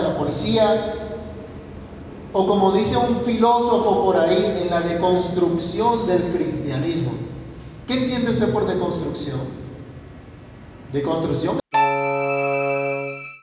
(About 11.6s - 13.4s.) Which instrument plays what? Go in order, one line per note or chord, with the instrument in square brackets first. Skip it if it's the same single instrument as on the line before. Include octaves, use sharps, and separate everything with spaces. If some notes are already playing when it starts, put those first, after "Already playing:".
[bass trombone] C#3 [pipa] A5 [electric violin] E6 D7